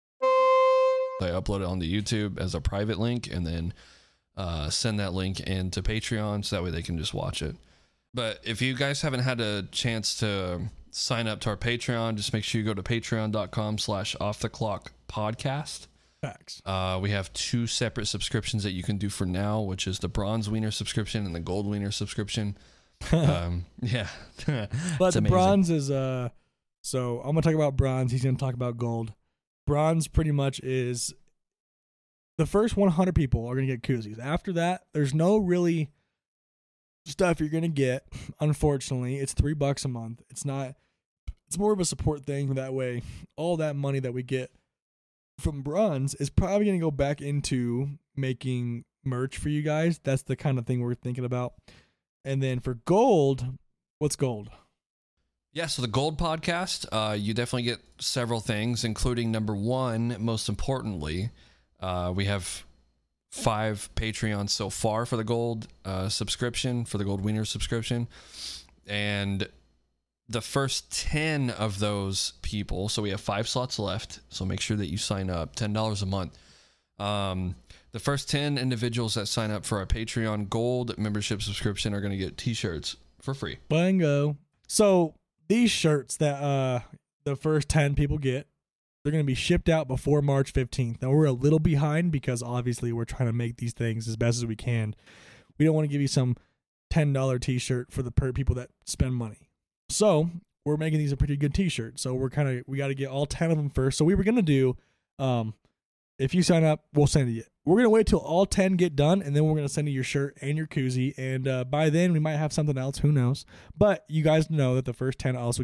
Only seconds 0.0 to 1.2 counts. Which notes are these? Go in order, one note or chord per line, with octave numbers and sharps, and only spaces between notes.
C5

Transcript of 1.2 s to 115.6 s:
I upload it onto YouTube as a private link, and then uh, send that link into Patreon, so that way they can just watch it. But if you guys haven't had a chance to sign up to our Patreon, just make sure you go to patreon.com slash off the clock podcast. Facts. Uh, we have two separate subscriptions that you can do for now, which is the bronze wiener subscription and the gold wiener subscription. um, yeah, But the bronze is uh so I'm gonna talk about bronze, he's gonna talk about gold. Bronze pretty much is the first 100 people are gonna get koozies. After that, there's no really stuff you're gonna get. Unfortunately, it's three bucks a month. It's not. It's more of a support thing. That way, all that money that we get from bronze is probably gonna go back into making merch for you guys. That's the kind of thing we're thinking about. And then for gold, what's gold? Yeah, so the Gold Podcast, uh, you definitely get several things, including number one, most importantly, uh, we have five Patreons so far for the Gold uh, subscription, for the Gold Wiener subscription. And the first 10 of those people, so we have five slots left, so make sure that you sign up, $10 a month. Um, the first 10 individuals that sign up for our Patreon Gold membership subscription are going to get t shirts for free. Bingo. So these shirts that uh the first 10 people get, they're going to be shipped out before March 15th. Now we're a little behind because obviously we're trying to make these things as best as we can. We don't want to give you some $10 t-shirt for the per people that spend money. So, we're making these a pretty good t-shirt. So we're kind of we got to get all 10 of them first. So we were to do um if you sign up, we'll send you. We're gonna wait till all ten get done, and then we're gonna send you your shirt and your koozie. And uh, by then, we might have something else. Who knows? But you guys know that the first ten also